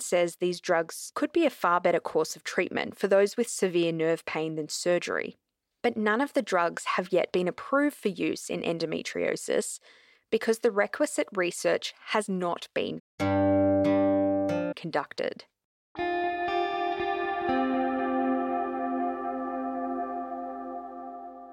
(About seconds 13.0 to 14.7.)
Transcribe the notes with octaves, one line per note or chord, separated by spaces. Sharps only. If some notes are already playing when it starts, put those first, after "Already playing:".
G2 G3
G2 G3
F3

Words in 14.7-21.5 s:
conducted.